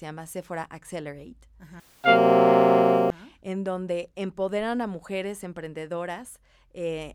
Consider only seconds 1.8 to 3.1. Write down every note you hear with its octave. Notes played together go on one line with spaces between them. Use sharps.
C3 F#3 A#3 F5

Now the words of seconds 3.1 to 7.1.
en donde empoderan a mujeres emprendedoras eh,